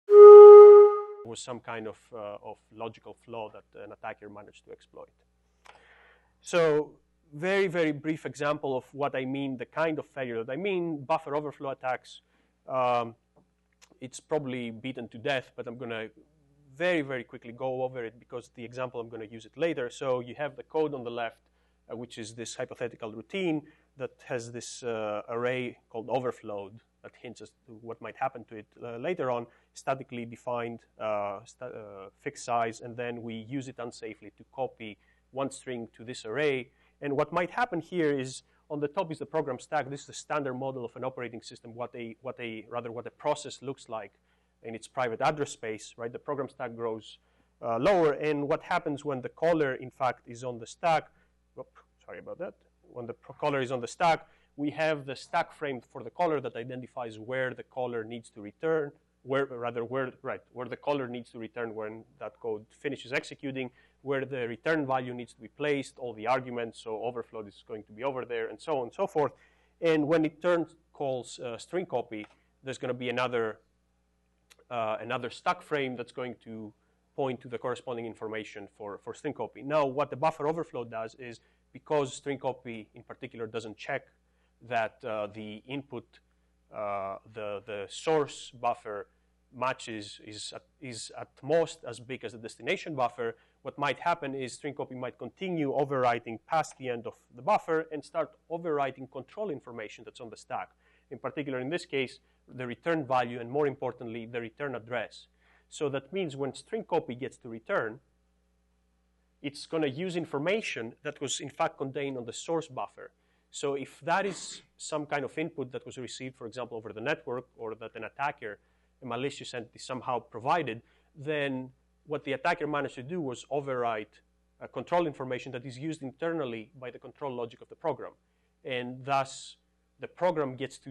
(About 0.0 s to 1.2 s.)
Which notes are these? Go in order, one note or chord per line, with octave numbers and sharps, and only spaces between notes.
G#4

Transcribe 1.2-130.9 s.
was some kind of, uh, of logical flaw that an attacker managed to exploit. So very, very brief example of what I mean, the kind of failure that I mean, buffer overflow attacks. Um, it's probably beaten to death, but I'm going to very, very quickly go over it because the example I'm going to use it later. So you have the code on the left, uh, which is this hypothetical routine that has this uh, array called overflowed that hints as to what might happen to it uh, later on, statically defined uh, st uh, fixed size, and then we use it unsafely to copy one string to this array. And what might happen here is on the top is the program stack. This is the standard model of an operating system, what a, what a, rather what a process looks like in its private address space, right? The program stack grows uh, lower, and what happens when the caller, in fact, is on the stack, sorry about that, when the caller is on the stack, we have the stack frame for the caller that identifies where the caller needs to return, where rather where right where the caller needs to return when that code finishes executing, where the return value needs to be placed, all the arguments, so overflow is going to be over there, and so on and so forth. And when it turns calls uh, string copy, there's going to be another uh, another stack frame that's going to point to the corresponding information for, for string copy. Now, what the buffer overflow does is because string copy in particular doesn't check that uh, the input, uh, the, the source buffer matches is at, is at most as big as the destination buffer, what might happen is string copy might continue overwriting past the end of the buffer and start overwriting control information that's on the stack. In particular, in this case, the return value and more importantly, the return address. So that means when string copy gets to return, it's going to use information that was in fact contained on the source buffer. So if that is some kind of input that was received, for example, over the network, or that an attacker, a malicious entity somehow provided, then what the attacker managed to do was overwrite control information that is used internally by the control logic of the program. And thus, the program gets to